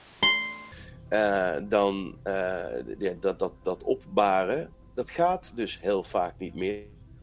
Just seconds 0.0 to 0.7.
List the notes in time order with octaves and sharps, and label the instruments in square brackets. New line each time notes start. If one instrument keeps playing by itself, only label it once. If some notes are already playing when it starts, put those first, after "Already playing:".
[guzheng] C6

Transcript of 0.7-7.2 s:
Eh, dan uh, ja, dat, dat, dat opbaren, dat gaat dus heel vaak niet meer.